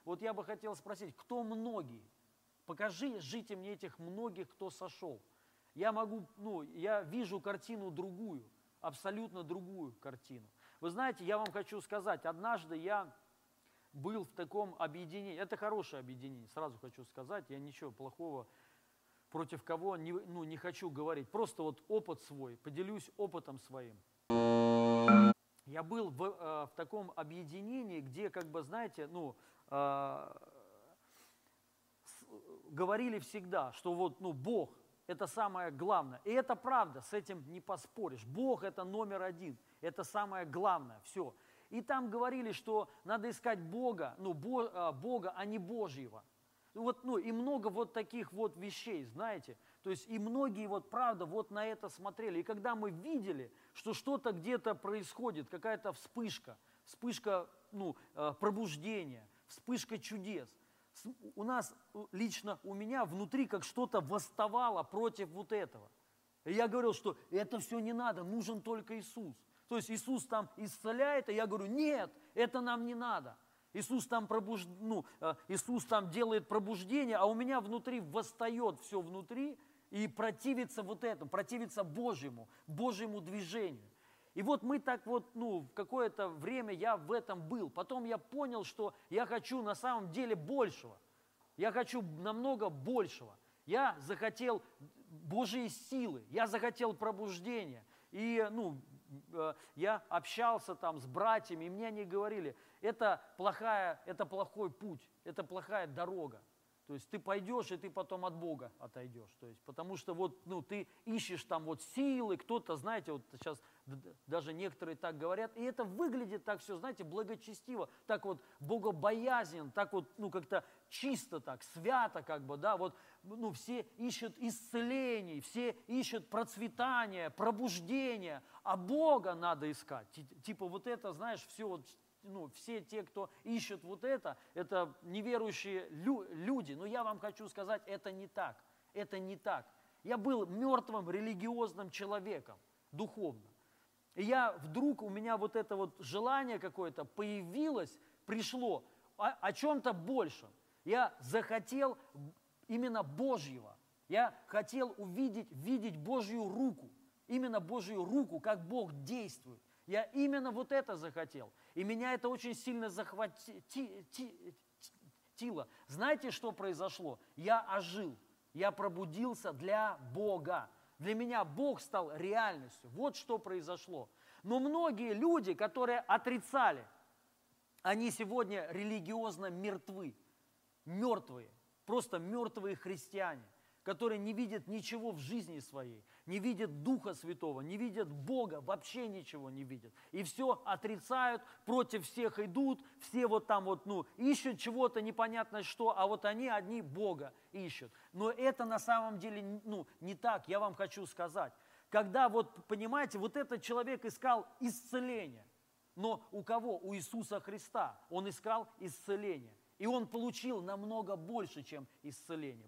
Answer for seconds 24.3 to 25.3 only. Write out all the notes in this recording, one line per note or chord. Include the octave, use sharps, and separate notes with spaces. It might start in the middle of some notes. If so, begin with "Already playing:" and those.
Already playing: A#2
G#3